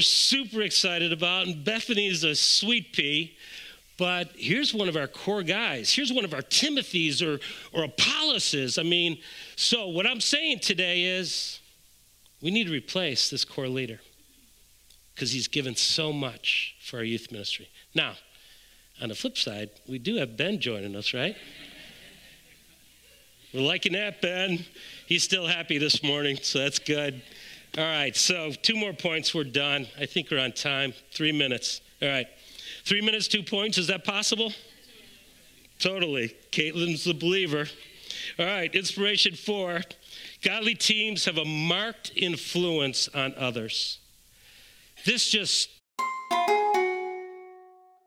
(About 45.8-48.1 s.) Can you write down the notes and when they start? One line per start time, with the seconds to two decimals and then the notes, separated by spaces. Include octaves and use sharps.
45.99 C6
46.31 F4 B5
46.48 G#4
46.74 F#4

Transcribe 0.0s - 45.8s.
super excited about, and Bethany's a sweet pea. But here's one of our core guys. Here's one of our Timothys or, or Apolloses. I mean, so what I'm saying today is we need to replace this core leader because he's given so much for our youth ministry. Now, on the flip side, we do have Ben joining us, right? We're liking that, Ben. He's still happy this morning, so that's good. All right, so two more points, we're done. I think we're on time. Three minutes. All right. Three minutes, two points. Is that possible? Totally. Caitlin's the believer. All right, inspiration four godly teams have a marked influence on others. This just